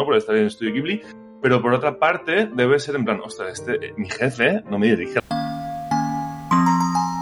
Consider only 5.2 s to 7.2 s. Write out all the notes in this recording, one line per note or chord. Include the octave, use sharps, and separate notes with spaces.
D#3 A#3 C#4 F5
D#3 A#3 C#4 G#5
F3 C4 C6
A#5
A#5
G#5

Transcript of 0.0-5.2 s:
Por estar en el estudio Ghibli, pero por otra parte debe ser en plan, ostras, este, mi jefe no me dirige